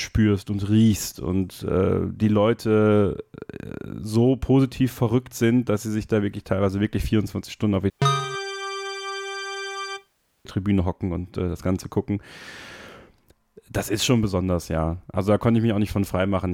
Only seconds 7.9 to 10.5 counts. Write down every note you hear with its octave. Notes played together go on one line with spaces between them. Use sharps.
C#3 G4 D6 D#6 G6